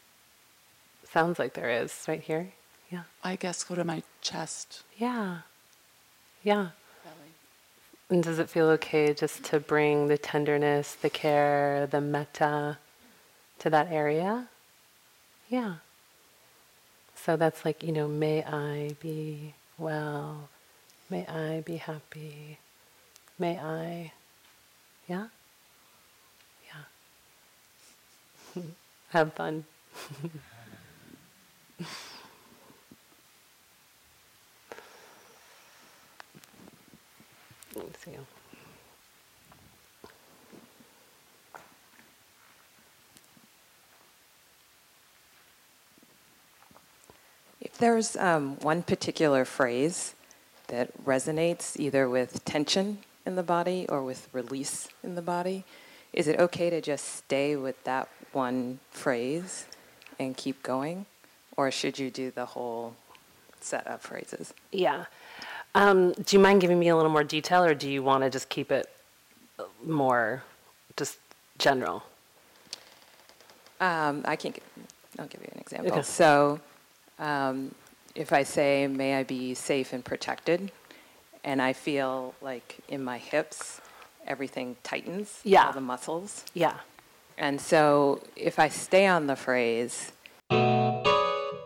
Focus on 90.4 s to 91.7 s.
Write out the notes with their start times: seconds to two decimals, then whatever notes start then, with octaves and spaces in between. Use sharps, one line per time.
90.51 B2 A3
91.05 G#4 B4 C#5 D5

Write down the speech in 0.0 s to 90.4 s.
Sounds like there is, right here. Yeah. I guess go to my chest. Yeah. Yeah. And does it feel okay just to bring the tenderness, the care, the metta to that area? Yeah. So that's like, you know, may I be well, may I be happy, may I, yeah? Yeah. Have fun. Let's see. If there's um, one particular phrase that resonates either with tension in the body or with release in the body, is it okay to just stay with that one phrase and keep going? Or should you do the whole set of phrases? Yeah. Um, do you mind giving me a little more detail, or do you want to just keep it more just general? Um, I can't. I'll give you an example. Okay. So, um, if I say, "May I be safe and protected," and I feel like in my hips everything tightens, Yeah. all the muscles, Yeah. and so if I stay on the phrase,